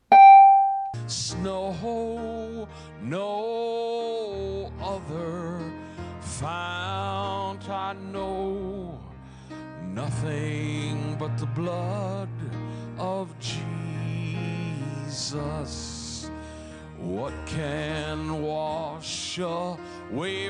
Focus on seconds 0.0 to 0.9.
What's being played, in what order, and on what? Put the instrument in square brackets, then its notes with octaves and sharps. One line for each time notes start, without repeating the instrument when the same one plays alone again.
[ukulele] G5